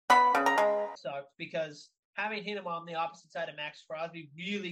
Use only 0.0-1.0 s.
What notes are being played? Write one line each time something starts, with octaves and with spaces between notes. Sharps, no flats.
B3 B5
C#3
A#5
G#3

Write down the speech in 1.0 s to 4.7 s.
sucked because having him on the opposite side of Maxx Crosby really